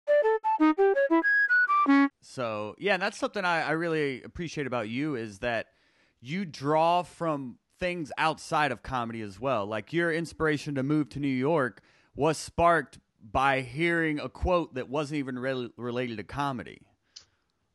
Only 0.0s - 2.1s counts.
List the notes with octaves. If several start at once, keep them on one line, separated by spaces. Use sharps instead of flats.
D5
A4
A5
D#4
G4
C#5
E4
G#6
F#6
D6
C#4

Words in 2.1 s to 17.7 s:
So yeah, that's something I, I really appreciate about you is that you draw from things outside of comedy as well. Like your inspiration to move to New York was sparked by hearing a quote that wasn't even really related to comedy.